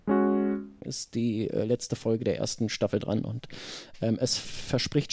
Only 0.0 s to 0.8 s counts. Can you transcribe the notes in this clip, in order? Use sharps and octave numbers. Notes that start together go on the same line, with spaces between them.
G#3 C#4 F#4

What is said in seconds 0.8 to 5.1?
ist die äh, letzte Folge der ersten Staffel dran und ähm, es verspricht